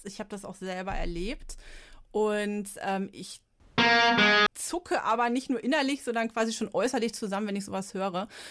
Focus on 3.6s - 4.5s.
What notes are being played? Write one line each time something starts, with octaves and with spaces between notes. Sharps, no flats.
A#3
G#3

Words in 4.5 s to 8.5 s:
zucke aber nicht nur innerlich, sondern quasi schon äußerlich zusammen, wenn ich sowas höre,